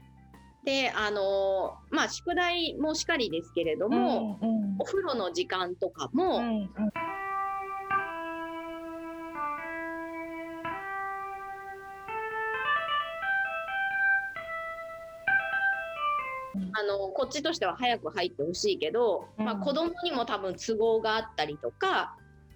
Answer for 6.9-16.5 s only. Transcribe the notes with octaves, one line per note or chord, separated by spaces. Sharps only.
E4
G4
G4
E4
D4
E4
E4
G4
A4
A4
C5
D5
E5
D5
E5
G5
E5
G5
G5
E5
G5
E5
G5
E5
D5
C5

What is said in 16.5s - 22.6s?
あのこっちとしては早く入ってほしいけど、うん、まあ、子供にも多分都合があったりとか